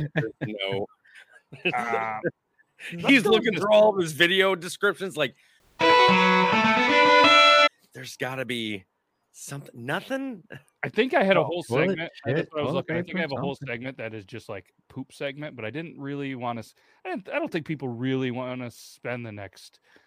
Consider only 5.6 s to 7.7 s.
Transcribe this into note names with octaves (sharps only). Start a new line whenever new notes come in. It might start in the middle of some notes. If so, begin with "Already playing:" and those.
E4 B4
A4
F#4
F#3
B4
A3 A4
A3
B3
D4 B4
D4
D4 E5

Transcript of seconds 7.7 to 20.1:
there's got to be something, nothing. I think I had a whole toilet segment. That's shit, what I was toilet looking. I think I have paper, a whole something. segment that is just like poop segment, but I didn't really want to. I, didn't, I don't think people really want to spend the next